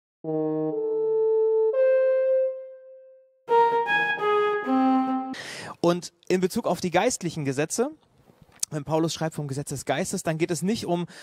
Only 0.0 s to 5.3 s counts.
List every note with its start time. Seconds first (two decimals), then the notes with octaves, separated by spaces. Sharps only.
0.24 D#3
0.72 A4
1.73 C5
3.49 A#4
3.87 G#5
4.19 G#4
4.65 C4